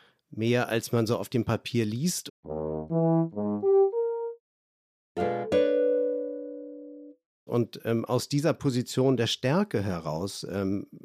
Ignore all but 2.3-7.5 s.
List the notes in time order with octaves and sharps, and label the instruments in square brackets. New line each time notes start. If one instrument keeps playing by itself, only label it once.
[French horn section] D#2
E3
G#2
G4
A#4
[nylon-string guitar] B2 G#3 D4 F4 A4
D4 B4 C#5